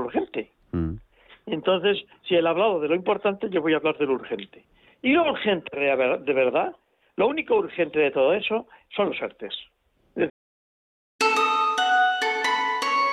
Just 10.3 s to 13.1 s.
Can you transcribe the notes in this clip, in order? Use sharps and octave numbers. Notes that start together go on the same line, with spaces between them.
A4
D#6
F#5
A4
B5
C#5